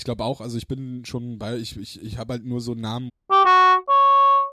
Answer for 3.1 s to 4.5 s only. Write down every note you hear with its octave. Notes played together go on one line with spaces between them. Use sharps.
G4
F#4
C#5